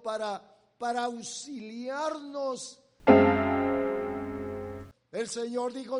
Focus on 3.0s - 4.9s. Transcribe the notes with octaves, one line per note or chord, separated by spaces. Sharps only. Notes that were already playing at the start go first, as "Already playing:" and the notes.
F#2 G#3 C4 E5 F5 A5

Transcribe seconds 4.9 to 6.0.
El Señor dijo,